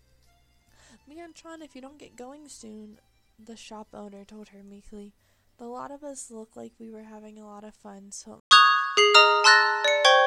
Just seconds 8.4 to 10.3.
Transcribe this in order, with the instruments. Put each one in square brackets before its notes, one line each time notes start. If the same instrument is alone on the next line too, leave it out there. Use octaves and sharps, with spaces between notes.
[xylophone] C#6 D#6 F#6 G#6 F7
G#4 C7 F#7
D#5 A#5 D#6 F6
A5 C6 E6 F#6 A6 A#6
D5 C#7
C5 G5 C#6 G#6 G7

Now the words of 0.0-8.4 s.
Tron, if you don't get going soon, the shop owner told her meekly. The lot of us looked like we were having a lot of fun, so it